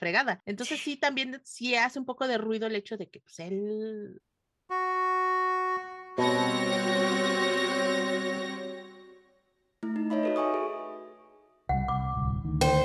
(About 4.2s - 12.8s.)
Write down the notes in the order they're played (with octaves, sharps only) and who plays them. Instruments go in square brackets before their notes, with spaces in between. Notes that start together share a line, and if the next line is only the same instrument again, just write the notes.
[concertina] F#4
[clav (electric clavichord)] B2 [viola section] G3 C4 F#4 [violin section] C#5 A#6
[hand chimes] A3 E4
D#4
D#4 C#5 D#5 E5 B5
F#4 A4 B4
E5 G#5 C#6 D#6
G#4
[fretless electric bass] C2 G3 [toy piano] F#5
[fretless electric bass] C2 [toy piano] D6
[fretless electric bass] D1 C2
D2 D#3
[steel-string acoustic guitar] C5 [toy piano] G5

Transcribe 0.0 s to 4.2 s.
fregada. Entonces sí, también sí hace un poco de ruido el hecho de que pues, él